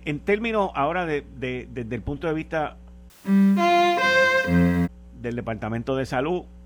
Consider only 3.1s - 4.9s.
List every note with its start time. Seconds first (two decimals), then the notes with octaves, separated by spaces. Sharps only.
3.25 G3
3.60 F4
4.01 C5
4.49 F2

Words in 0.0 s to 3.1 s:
en términos ahora de, desde el punto de vista